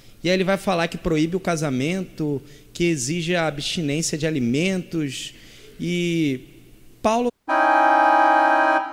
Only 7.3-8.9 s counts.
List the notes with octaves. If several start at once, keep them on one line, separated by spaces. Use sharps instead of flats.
C#4 D#4 E4 G5 G#5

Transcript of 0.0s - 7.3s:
E aí ele vai falar que proíbe o casamento, que exige a abstinência de alimentos. E Paulo